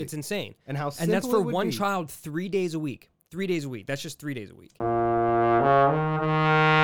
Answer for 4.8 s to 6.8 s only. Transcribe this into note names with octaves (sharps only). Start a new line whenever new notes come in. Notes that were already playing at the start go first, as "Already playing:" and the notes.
Already playing: A#2
C#3
D#3
D#3